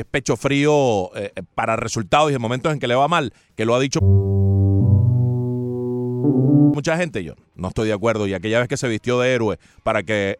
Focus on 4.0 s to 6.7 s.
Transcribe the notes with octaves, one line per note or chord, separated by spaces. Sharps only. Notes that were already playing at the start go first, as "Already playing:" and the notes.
Already playing: G2
B2
D3
C3
D3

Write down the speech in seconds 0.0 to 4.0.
es pecho frío eh, para resultados y en momentos en que le va mal, que lo ha dicho